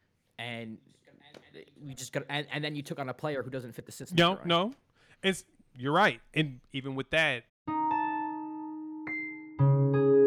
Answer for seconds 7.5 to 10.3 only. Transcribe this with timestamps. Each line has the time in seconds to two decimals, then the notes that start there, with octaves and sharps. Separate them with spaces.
7.67 D#4
7.91 A5
9.07 C7
9.59 C#3
9.93 G#4